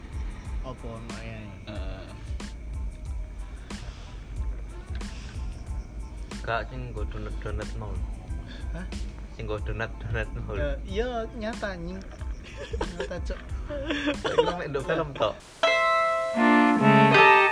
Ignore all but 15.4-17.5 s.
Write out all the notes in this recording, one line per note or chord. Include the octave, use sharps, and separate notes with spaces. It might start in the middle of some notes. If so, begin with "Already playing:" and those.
C5 E5
A#3 D4 F4
C#3 G#3 A3
G4 A4 D#5 A5 A#5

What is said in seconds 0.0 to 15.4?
opo ya eh, Kak sing nggo donat-donat mau. Hah? Sing nggo donat-donat mau. Ya, iya nyata nyata cok Ndok film tok.